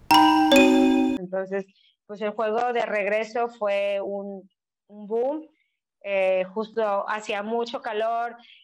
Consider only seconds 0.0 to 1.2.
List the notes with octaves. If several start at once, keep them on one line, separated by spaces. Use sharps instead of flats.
D#4 G5 A#5 B5
C4 F#4 C#5 D#7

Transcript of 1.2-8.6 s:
Entonces, pues el juego de regreso fue un, un boom, eh, justo hacía mucho calor,